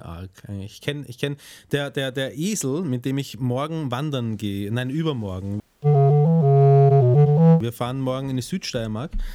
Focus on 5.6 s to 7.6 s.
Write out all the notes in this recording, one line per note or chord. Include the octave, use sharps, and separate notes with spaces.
D3
C#3
D3
E3
C#3
C#3
B2
D3
D3
E3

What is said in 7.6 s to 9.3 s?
Wir fahren morgen in die Südsteiermark.